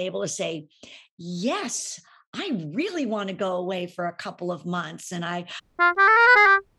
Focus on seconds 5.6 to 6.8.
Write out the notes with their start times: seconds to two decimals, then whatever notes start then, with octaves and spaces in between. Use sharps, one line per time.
5.80 F4
5.98 G4
6.08 A4
6.17 A#4
6.26 B4
6.36 G#4
6.46 G4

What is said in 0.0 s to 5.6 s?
able to say, yes, I really want to go away for a couple of months and I